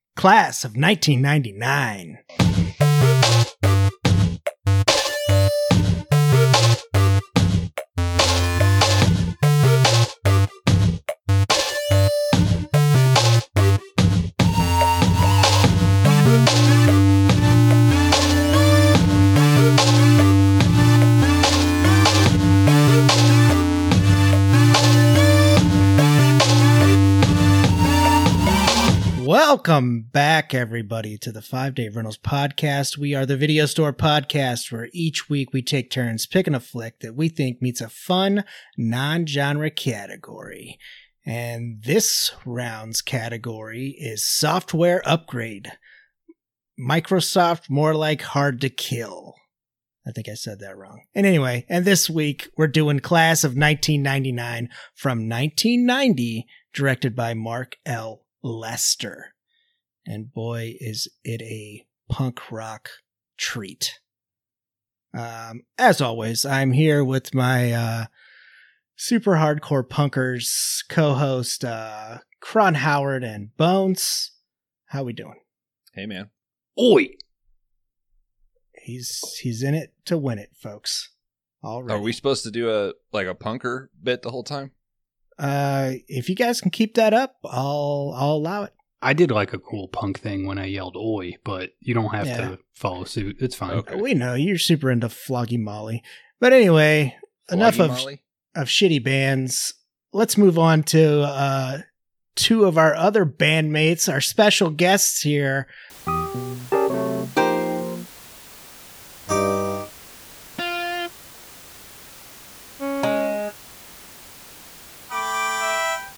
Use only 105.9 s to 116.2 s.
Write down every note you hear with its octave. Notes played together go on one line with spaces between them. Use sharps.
E2 G4 D#6
B2
C#4 G4 G#4 A#4 D5 A5
C3 F#3 A3 C#5
F3 A#3 D#4 G4 A#4 C5 G5
G2 D#4 G4 D6
F4
C#4
G#3
A3 G5 B5 D6
E5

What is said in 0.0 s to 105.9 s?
class of 1999. Welcome back, everybody, to the Five Day Rentals podcast. We are the video store podcast where each week we take turns picking a flick that we think meets a fun, non genre category. And this round's category is software upgrade. Microsoft more like hard to kill. I think I said that wrong. And anyway, and this week we're doing Class of 1999 from 1990, directed by Mark L. Lester. And boy, is it a punk rock treat. Um, as always, I'm here with my uh, super hardcore punkers co-host uh, Kron Howard and Bones. How we doing? Hey, man. Oi! He's he's in it to win it, folks. All right. Are we supposed to do a like a punker bit the whole time? Uh, if you guys can keep that up, I'll I'll allow it. I did like a cool punk thing when I yelled "Oi," but you don't have Yeah. to follow suit. It's fine. Okay. We know you're super into Floggy Molly, but anyway, enough of Molly? of shitty bands. Let's move on to uh, two of our other bandmates, our special guests here,